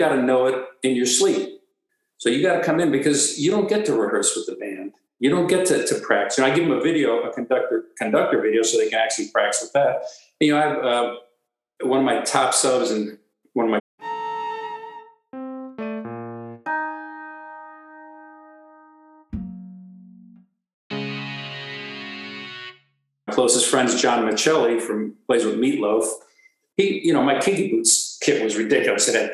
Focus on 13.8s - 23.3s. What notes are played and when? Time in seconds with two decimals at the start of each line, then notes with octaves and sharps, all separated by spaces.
14.02 A4 A#5
15.33 C4
15.78 A3 D5 D#7
16.05 A#2
16.66 D#4 G#5
19.33 F#3 A#3
20.91 C#3 G#3 F#4 D#5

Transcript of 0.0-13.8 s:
got to know it in your sleep. So you got to come in because you don't get to rehearse with the band. You don't get to, to practice. And I give them a video, a conductor conductor video, so they can actually practice with that. You know, I have uh, one of my top subs and one of my